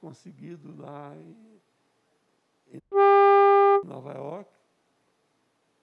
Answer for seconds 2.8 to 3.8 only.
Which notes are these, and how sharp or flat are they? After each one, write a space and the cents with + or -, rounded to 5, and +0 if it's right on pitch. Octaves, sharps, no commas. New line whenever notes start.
G4 +30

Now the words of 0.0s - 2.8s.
conseguido lá em, em